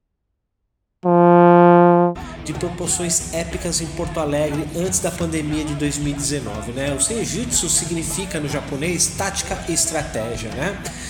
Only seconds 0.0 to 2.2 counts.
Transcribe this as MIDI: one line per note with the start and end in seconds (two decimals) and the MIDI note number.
1.05 2.10 53